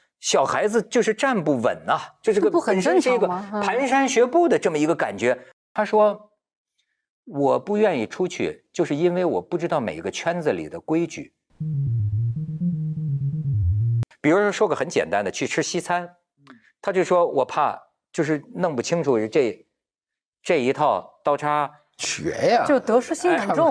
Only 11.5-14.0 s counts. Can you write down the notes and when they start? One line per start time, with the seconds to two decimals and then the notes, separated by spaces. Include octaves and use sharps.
11.60 D#3
11.74 C#3
11.87 A#2
12.00 G#2
12.12 G#2
12.18 A#2
12.36 D#3
12.48 D#3
12.60 F3
12.72 D#3
12.96 D#3
13.08 C#3
13.21 C#3
13.33 D#3
13.44 C#3
13.53 G#2
13.62 F2
13.71 G#2
13.81 A#2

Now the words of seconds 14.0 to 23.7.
比如说说个很简单的，去吃西餐，他就说我怕就是弄不清楚这这一套刀叉。学呀，就得失心很重。